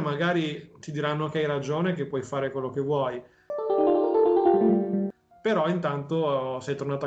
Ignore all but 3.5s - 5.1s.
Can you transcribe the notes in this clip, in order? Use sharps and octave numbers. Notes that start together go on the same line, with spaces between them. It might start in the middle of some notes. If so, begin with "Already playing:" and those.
Already playing: D5
A4
G4
D#4
F4
G4
A#4
A4
F4
G4
F4
G3
A3
G3
G3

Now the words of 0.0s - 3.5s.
magari ti diranno che hai ragione, che puoi fare quello che vuoi,